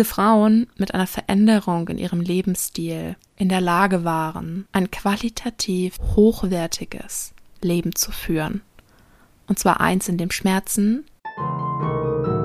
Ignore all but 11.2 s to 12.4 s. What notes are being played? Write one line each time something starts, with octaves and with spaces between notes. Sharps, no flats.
A5
E2 C#3 G#3 C6
C6
C#2 C3 D#3 A3 C#6
D#6
A2 F#3 A3 E6